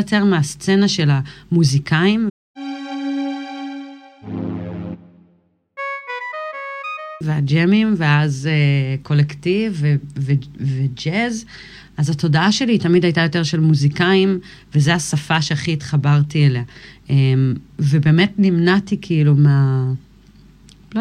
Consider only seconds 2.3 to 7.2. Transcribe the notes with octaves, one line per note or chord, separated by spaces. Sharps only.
C#4 G5
F2 G#2
C#5
B4
B5
D#5
C#5
D#6
D#5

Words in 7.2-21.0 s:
והג'מים, ואז אה, קולקטיב ו- ו- וג'אז. אז התודעה שלי תמיד הייתה יותר של מוזיקאים, וזו השפה שהכי התחברתי אליה. אה, ובאמת נמנעתי כאילו מה... לא